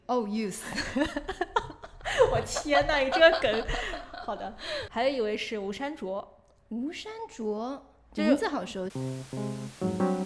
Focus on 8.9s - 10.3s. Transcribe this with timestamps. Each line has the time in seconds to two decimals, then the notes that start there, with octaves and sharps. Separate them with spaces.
8.95 C3
9.33 C3 G#3
9.81 F2 G#2 F#3
10.00 F#3 G3 C4 D4 G4